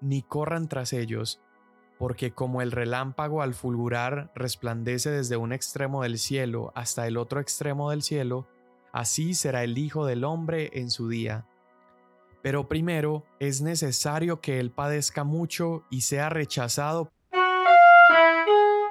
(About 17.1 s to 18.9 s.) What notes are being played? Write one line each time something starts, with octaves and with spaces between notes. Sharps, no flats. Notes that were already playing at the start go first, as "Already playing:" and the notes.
F#4
F5
E4
G#4